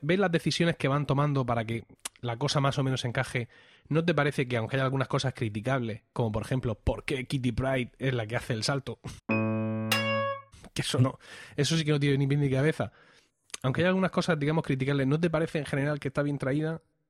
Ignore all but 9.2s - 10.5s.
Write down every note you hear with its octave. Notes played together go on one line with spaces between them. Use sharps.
A2 D#7
C#5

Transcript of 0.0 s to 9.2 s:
ves las decisiones que van tomando para que la cosa más o menos encaje, ¿no te parece que aunque haya algunas cosas criticables, como por ejemplo, ¿por qué Kitty Pride es la que hace el salto?